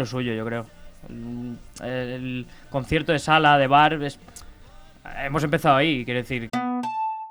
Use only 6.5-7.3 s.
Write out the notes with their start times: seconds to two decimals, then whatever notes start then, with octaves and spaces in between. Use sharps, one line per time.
6.53 B3
6.83 A5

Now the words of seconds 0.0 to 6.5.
lo suyo, yo creo. El concierto de sala, de bar, es... hemos empezado ahí. Quiero decir